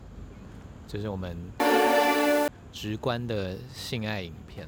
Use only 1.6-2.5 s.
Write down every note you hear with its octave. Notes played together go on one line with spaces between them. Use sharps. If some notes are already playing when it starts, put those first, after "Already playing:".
Already playing: A#3 C#4 D4 F#4 A4 D5
D4 D5